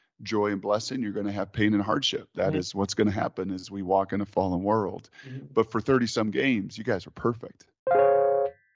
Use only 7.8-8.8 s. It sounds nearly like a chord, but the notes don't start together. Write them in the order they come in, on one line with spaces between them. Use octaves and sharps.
C5 F5 G#4 C#5